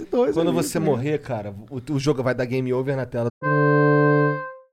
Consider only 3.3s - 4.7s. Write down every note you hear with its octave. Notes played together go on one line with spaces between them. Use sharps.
D3 C5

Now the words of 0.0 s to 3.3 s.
2. Quando ali, você tá morrer, cara, o, o jogo vai dar game over na tela